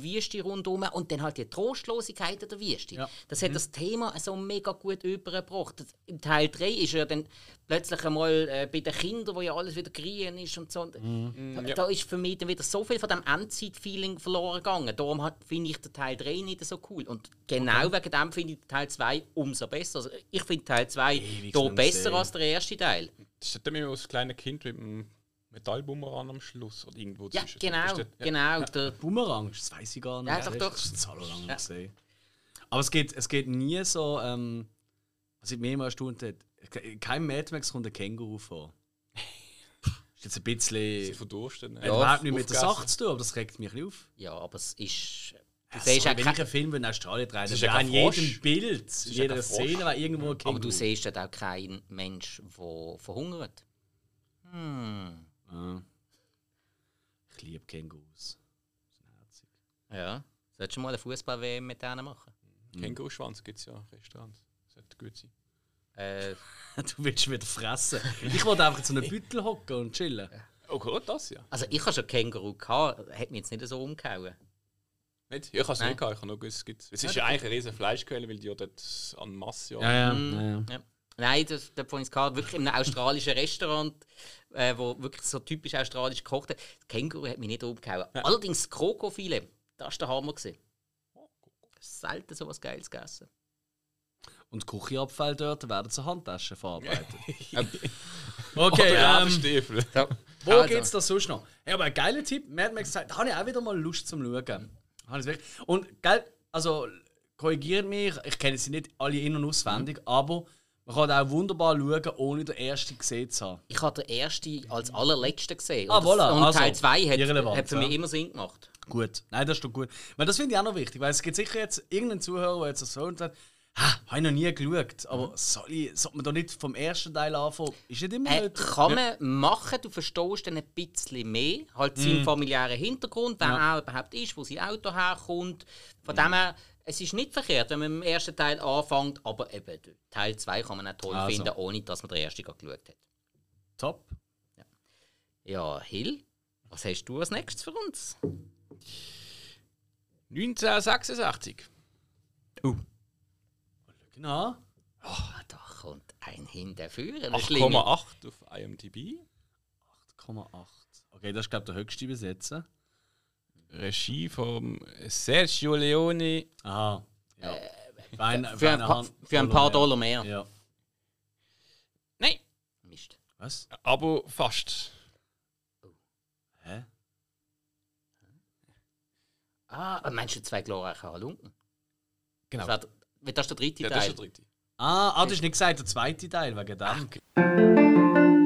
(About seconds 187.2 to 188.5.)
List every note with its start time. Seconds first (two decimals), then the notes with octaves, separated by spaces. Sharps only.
187.38 F3
187.58 A3
187.77 D4
187.96 F3
188.15 D4